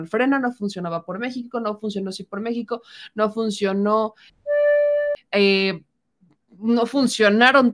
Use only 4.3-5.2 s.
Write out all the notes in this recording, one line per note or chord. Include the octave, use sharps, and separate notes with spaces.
D5